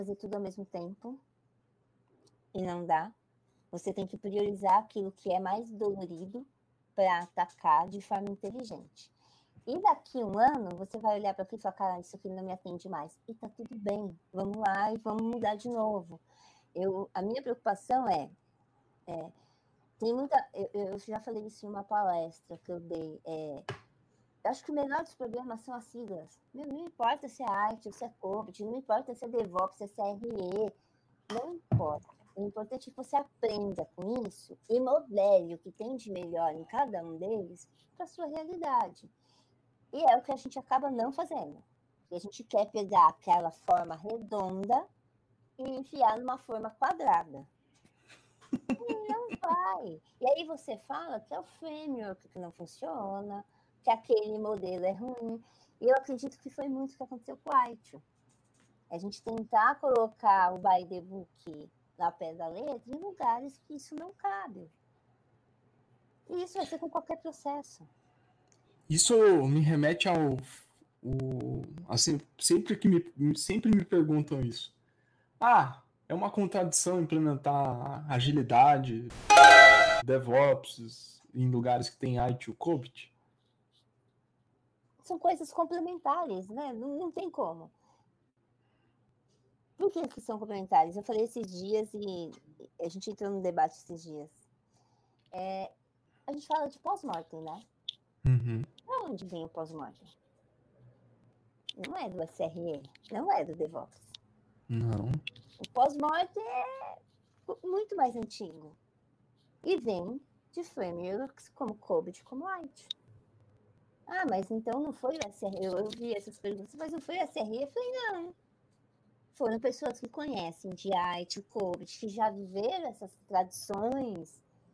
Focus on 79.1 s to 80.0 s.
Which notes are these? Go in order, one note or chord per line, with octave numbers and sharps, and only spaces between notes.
G#4
F5
G5
E5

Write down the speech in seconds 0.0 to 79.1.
fazer tudo ao mesmo tempo e não dá. Você tem que priorizar aquilo que é mais dolorido para atacar de forma inteligente. E daqui um ano, você vai olhar para aquilo e falar, cara, isso aqui não me atende mais. E tá tudo bem, vamos lá e vamos mudar de novo. Eu, a minha preocupação é, é tem muita, eu, eu, já falei isso em uma palestra que eu dei, é, eu acho que o menor dos problemas são as siglas. Não importa se é arte, se é COVID, não importa se é DevOps, se é CRE, não importa. O importante é que você aprenda com isso e modele o que tem de melhor em cada um deles para a sua realidade. E é o que a gente acaba não fazendo. E a gente quer pegar aquela forma redonda e enfiar numa forma quadrada. E não vai. E aí você fala que é o framework que não funciona, que aquele modelo é ruim. E eu acredito que foi muito o que aconteceu com o Aitio. A gente tentar colocar o by the book na pé da letra em lugares que isso não cabe. E isso vai ser com qualquer processo. Isso me remete ao. O, assim, sempre que me, sempre me perguntam isso. Ah, é uma contradição implementar agilidade,